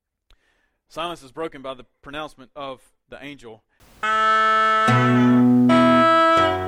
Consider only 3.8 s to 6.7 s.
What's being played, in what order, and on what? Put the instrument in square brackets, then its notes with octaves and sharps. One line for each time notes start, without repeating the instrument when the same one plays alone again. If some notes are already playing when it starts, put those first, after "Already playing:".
[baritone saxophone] A3
[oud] B2 B3
[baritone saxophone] E4
[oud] F#2